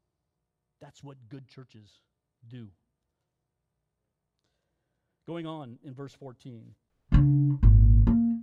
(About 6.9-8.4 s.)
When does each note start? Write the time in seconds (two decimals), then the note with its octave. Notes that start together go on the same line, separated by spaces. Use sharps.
7.12 C#3 D4
7.63 G#1 A#2
8.07 A#3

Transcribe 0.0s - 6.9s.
That's what good churches do. Going on in verse 14,